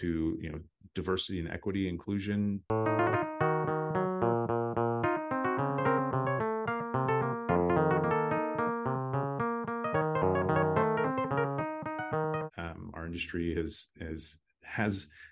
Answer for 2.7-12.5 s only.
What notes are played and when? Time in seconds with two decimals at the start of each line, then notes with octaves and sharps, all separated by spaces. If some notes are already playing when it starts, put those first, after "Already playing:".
Already playing: A2
2.86 D#4
2.99 F4
3.07 F#4
3.13 D#4 F4
3.41 D#3 F#4
3.68 D#3
3.95 F#3
4.22 A#2
4.49 A#2
4.77 A#2
5.04 D#4 F4
5.31 C4
5.45 F#4
5.59 C#3
5.78 C5
5.85 C4 A#4
6.13 C3
6.27 C#5
6.40 A3
6.67 A#3 F5
6.94 C3
7.08 A4
7.22 A#3
7.49 F2 F4
7.70 F4
7.77 D#3
7.91 F#4
8.04 A#3
8.11 A4
8.31 D#4
8.59 A#3
8.86 C3
9.13 C#3
9.40 A#3
9.68 A#3
9.84 D#5
9.94 D#3 C#5
10.15 C5
10.22 F#2
10.35 C#5
10.49 D#3
10.56 C#5
10.76 A3 C5
10.97 A#4
11.04 C4
11.18 C5
11.31 C#3
11.37 A#4
11.58 D#4
11.86 D#4
11.99 F#5
12.13 D#3
12.34 D#5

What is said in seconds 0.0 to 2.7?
To you know, diversity and equity inclusion.